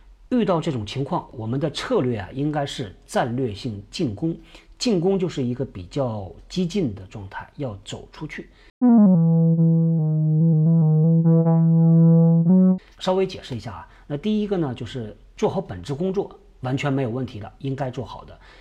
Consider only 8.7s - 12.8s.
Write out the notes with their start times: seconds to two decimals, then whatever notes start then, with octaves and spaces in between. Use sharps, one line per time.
8.81 B3
8.89 A#3
8.98 G#3
9.06 F#3
9.15 E3
9.57 E3
9.99 D#3
10.40 E3
10.53 D#3
10.66 E3
10.82 D#3
11.04 E3
11.24 E3
11.45 E3
12.45 E3
12.49 F#3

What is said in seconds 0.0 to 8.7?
遇到这种情况，我们的策略啊，应该是战略性进攻。进攻就是一个比较激进的状态，要走出去。